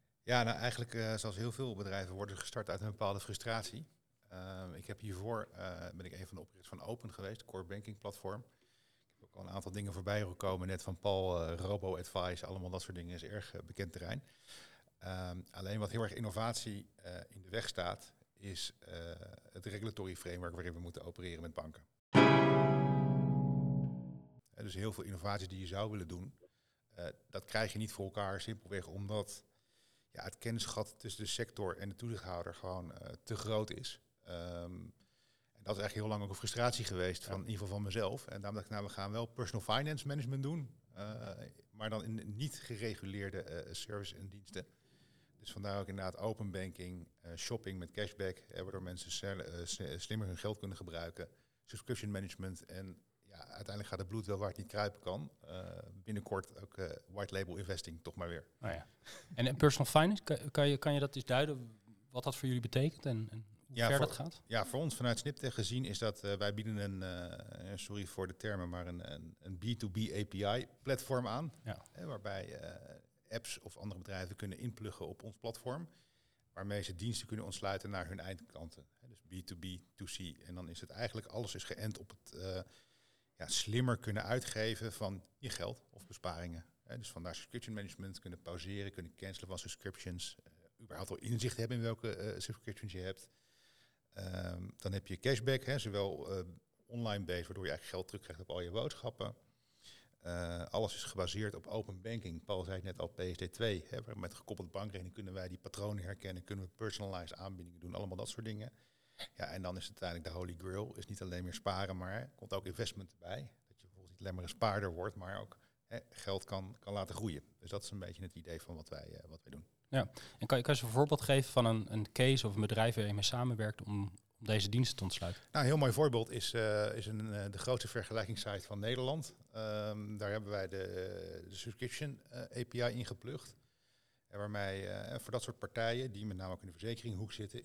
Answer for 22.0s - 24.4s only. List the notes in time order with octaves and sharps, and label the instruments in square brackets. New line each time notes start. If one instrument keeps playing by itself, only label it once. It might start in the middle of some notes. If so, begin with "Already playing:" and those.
[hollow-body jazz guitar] B1 C#3 G3 E4 G#4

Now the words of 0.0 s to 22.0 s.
Ja, nou eigenlijk eh, zoals heel veel bedrijven worden gestart uit een bepaalde frustratie. Eh, ik heb hiervoor, ben ik een van de oprichters van Open geweest, core banking platform. Ik heb ook al een aantal dingen voorbij gekomen, net van Paul, Robo Advice, allemaal dat soort dingen is erg bekend terrein. Ehm, alleen wat heel erg innovatie in de weg staat, is het regulatory framework waarin we moeten opereren met banken.